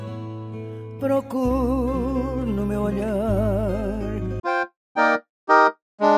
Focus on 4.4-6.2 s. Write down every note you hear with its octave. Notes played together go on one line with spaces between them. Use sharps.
F4 C5 G5
A#3 D#4 A#4 D5 G5
D#4 G4 A#4 D#5
G#3 D4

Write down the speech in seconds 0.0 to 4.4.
Procuro no meu olhar